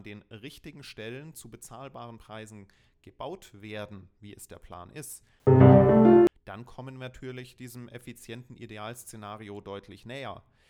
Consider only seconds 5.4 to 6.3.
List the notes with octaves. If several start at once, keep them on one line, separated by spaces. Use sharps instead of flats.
C3
C2
D5
A3
F4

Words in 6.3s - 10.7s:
dann kommen wir natürlich diesem effizienten Idealszenario deutlich näher.